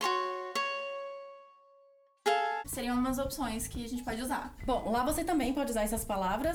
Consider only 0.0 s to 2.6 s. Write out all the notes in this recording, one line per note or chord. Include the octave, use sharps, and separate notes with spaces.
F#4 A4 C#5 C6
C#5
G#4 A4 F5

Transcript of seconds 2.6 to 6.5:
Seriam umas opções que a gente pode usar. Bom, lá você também pode usar essas palavras.